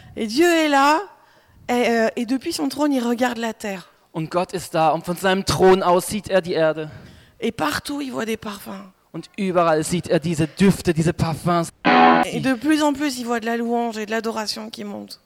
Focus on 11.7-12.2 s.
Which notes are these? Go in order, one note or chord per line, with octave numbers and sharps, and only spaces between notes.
E2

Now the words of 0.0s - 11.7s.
Et Dieu est là, et, euh, et depuis son trône, il regarde la terre. Und Gott ist da und von seinem Thron aus sieht er die Erde. Et partout, il voit des parfums. Und überall sieht er diese Düfte, diese Parfums.